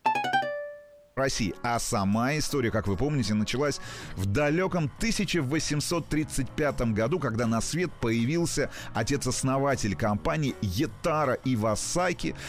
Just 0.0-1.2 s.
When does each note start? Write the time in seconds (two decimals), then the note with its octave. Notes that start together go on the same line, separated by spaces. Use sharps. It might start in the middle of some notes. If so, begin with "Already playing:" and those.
0.06 A5
0.15 G#5
0.24 F#5
0.33 G5
0.42 D5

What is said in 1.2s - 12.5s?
России. А сама история, как вы помните, началась в далеком 1835 году, когда на свет появился отец-основатель компании Етара Ивасаки